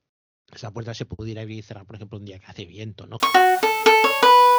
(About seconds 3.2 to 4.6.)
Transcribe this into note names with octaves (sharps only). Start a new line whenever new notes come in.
C#6
F#4
A4
A4
C#5
B4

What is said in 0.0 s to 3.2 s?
esa puerta se pudiera abrir y cerrar, por ejemplo, un día que hace viento, ¿no?